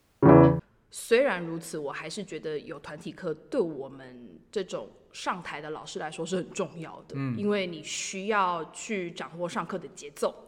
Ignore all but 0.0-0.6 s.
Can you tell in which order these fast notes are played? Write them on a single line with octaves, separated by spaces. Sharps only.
C#3 E2 E3